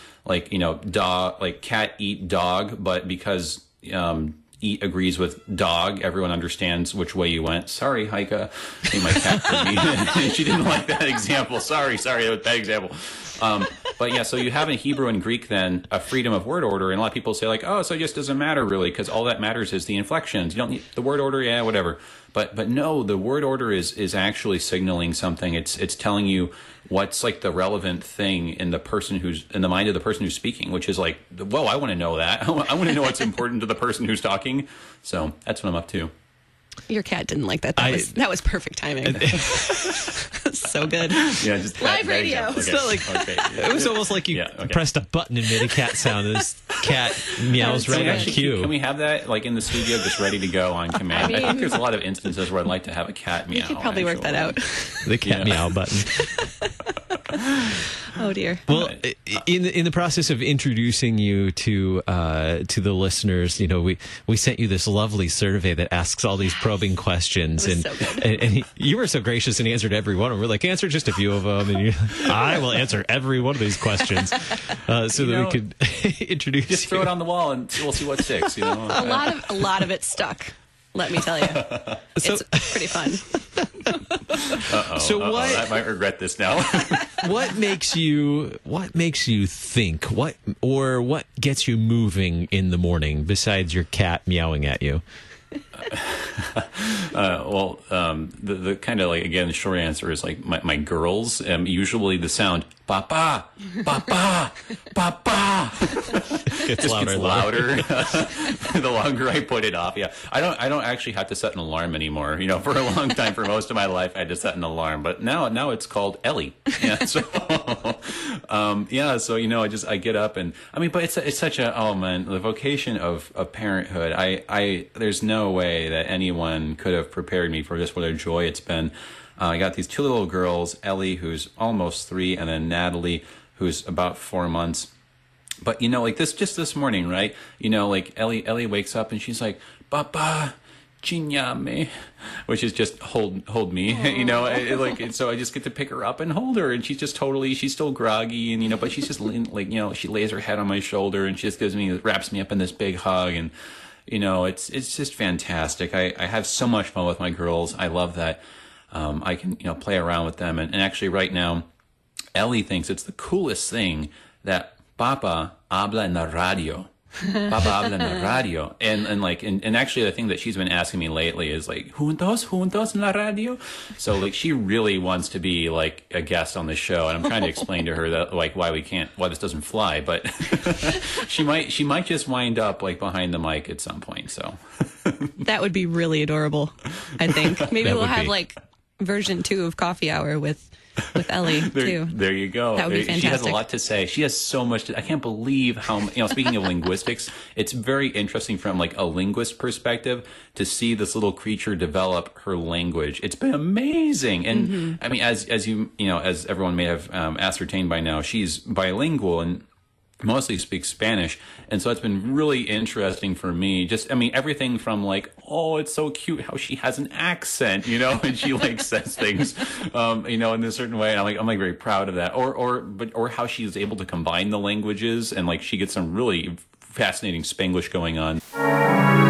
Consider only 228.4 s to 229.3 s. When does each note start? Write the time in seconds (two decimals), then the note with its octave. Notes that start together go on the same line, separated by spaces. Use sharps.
228.52 D3 A3 C#4 A#4
228.82 C#3 E3 G3 C#4 C#5